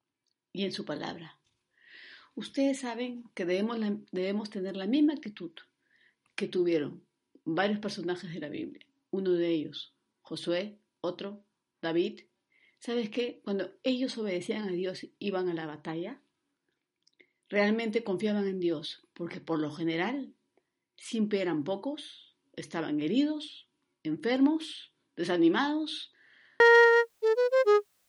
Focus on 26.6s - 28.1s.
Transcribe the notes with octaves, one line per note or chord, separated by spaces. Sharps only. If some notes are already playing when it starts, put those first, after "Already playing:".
Already playing: A#4
A4
B4
C5
G#4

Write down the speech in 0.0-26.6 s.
y en su palabra. Ustedes saben que debemos, debemos tener la misma actitud que tuvieron varios personajes de la Biblia. Uno de ellos, Josué, otro, David. ¿Sabes qué? Cuando ellos obedecían a Dios, iban a la batalla, realmente confiaban en Dios, porque por lo general siempre eran pocos, estaban heridos, enfermos, desanimados,